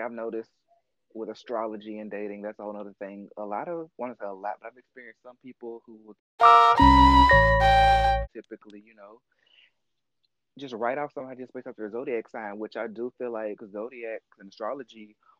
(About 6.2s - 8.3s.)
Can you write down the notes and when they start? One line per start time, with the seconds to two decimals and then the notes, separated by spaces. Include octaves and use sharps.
6.41 A#4 F5 D6 E6
6.78 C2 C#4 A#5 B5
7.29 A1 C#5 A#6
7.61 G5